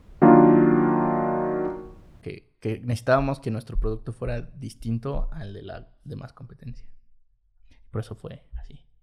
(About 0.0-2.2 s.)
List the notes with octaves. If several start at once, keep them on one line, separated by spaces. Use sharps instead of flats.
D#3 F#3 A#3 D4 F4